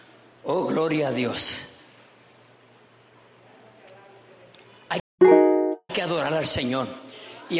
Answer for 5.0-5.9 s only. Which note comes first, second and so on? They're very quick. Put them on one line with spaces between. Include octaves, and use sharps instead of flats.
F#4 G#4 A#4 D#4